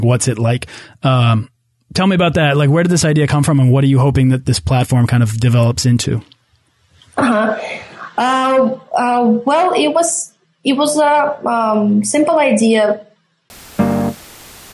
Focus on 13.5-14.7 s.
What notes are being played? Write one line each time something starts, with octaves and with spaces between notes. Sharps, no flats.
G1 G2 G3 A#3